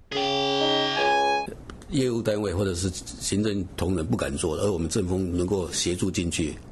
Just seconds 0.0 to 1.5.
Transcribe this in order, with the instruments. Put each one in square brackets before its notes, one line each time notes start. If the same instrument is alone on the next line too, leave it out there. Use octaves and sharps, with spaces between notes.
[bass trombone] C#3 [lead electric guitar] G#4 G5
[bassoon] D#4
[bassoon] C#2 [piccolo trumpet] G#5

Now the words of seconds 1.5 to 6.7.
业务单位或者是行政同仁不敢做的，而我们政风能够协助进去。